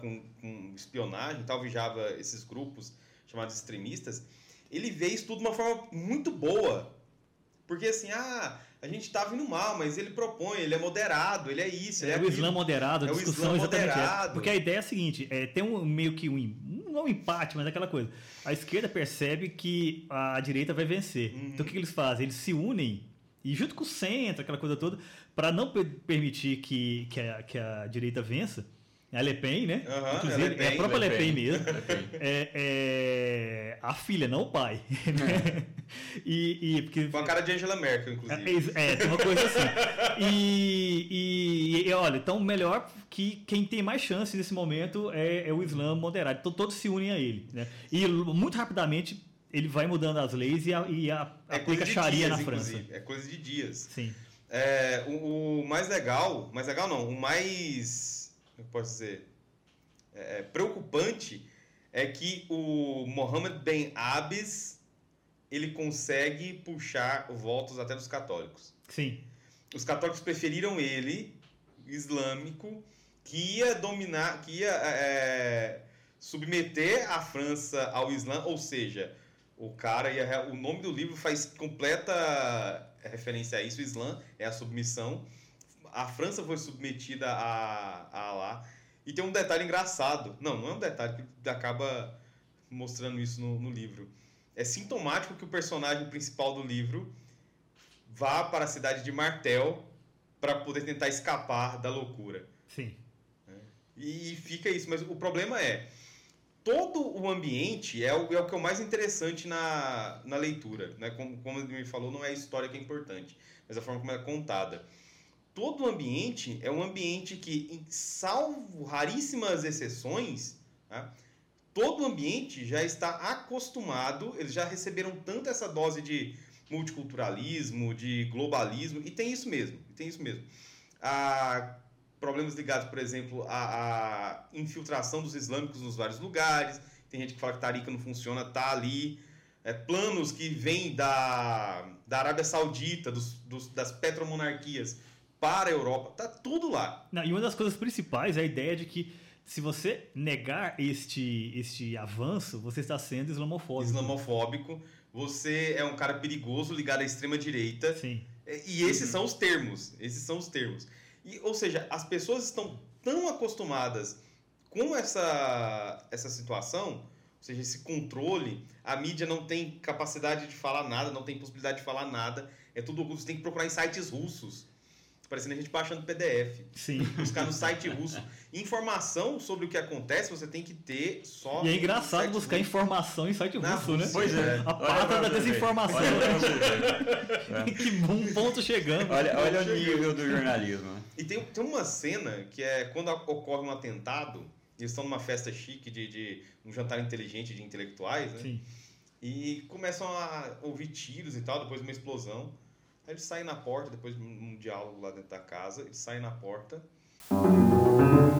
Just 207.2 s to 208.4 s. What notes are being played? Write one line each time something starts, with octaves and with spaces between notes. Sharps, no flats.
G2
F#2
A#2
B2
B2
C#3
D3